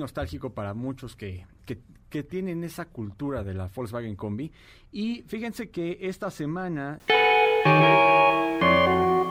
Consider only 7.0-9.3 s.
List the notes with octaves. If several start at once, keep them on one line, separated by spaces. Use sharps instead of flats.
A4 B4 F#5 G#5
D#3 G4 C#5 G#5
E4 A#4
F2 C#5 D5 C6
F#4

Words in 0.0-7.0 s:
nostálgico para muchos que, que, que tienen esa cultura de la Volkswagen Combi. Y fíjense que esta semana